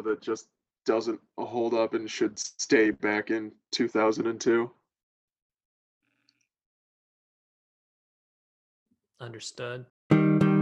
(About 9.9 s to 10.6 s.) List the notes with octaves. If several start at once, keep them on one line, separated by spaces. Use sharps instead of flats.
D#3 G3
D#3 G3